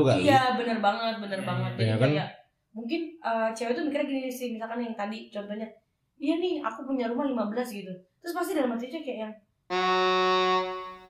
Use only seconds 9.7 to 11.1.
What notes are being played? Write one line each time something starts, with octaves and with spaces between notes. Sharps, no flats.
F#3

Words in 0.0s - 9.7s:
kali Iya bener banget, bener Iya, banget. iya, Jadi iya kan? kayak mungkin eh, cewek tuh mikirnya gini sih, misalkan yang tadi contohnya, iya nih aku punya rumah 15 gitu. Terus pasti dalam hatinya kayak yang